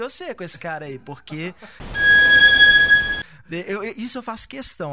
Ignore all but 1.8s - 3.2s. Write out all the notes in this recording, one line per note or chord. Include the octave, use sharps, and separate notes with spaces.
G#6